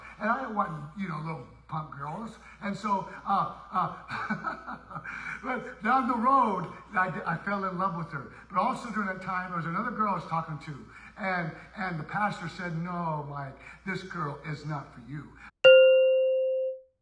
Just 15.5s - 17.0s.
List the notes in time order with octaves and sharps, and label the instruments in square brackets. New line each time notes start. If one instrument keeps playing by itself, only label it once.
[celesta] C5 F7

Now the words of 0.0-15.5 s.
And I didn't want, you know, little punk girls. And so, uh, uh, but down the road, I, I fell in love with her. But also during that time, there was another girl I was talking to. And, and the pastor said, No, Mike, this girl is not for you.